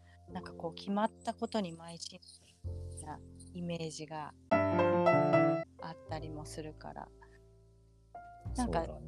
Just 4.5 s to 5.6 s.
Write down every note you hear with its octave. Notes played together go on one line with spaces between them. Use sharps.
G2 E5
F3
C5
F3
E5
D3
E3 E5